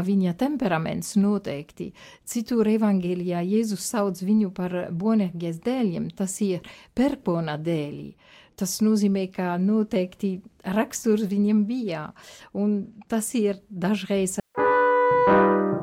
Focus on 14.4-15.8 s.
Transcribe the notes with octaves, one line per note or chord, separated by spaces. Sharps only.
D4 G#4 B4
G3 D#4 F4